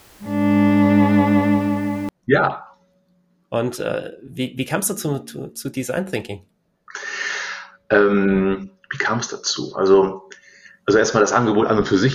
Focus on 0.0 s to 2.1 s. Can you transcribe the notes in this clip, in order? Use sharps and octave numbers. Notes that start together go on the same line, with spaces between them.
G#2 D4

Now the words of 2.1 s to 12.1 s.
Ja, Und äh, wie, wie kamst du zu, zu, zu Design Thinking? ähm, wie kam es dazu? Also, also erstmal das Angebot an und für sich.